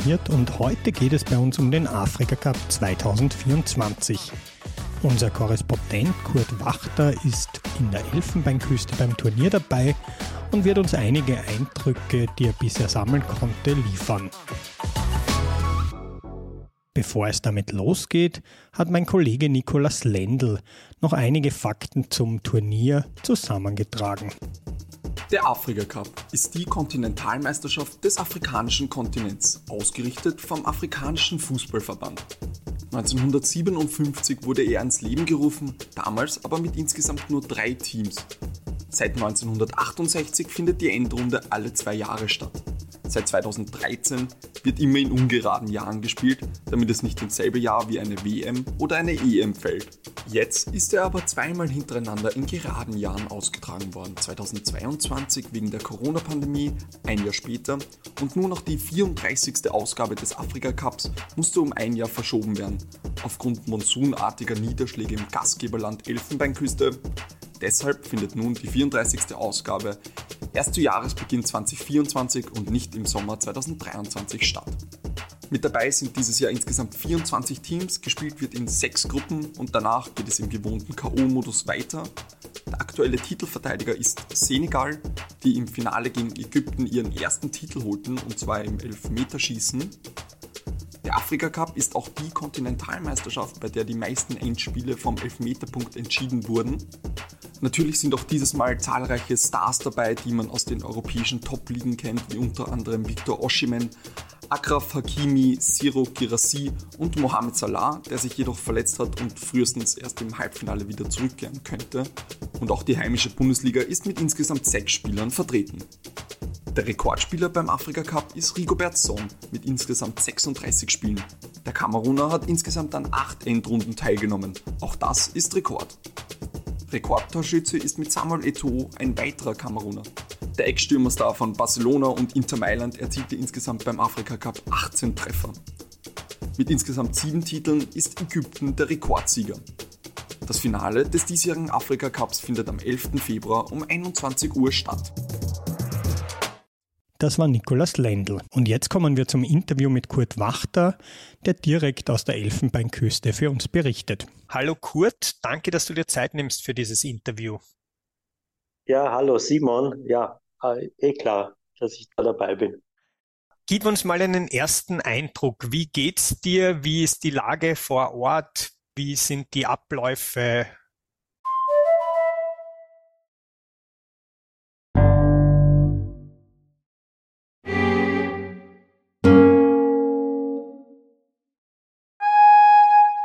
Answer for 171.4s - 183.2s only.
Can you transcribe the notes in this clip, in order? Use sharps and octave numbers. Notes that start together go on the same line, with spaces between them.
C6
D5
E5
B5
E5
G1 D3
F#2 A#3 B3 C#4 G4 G#4
A#3 C#4
G#5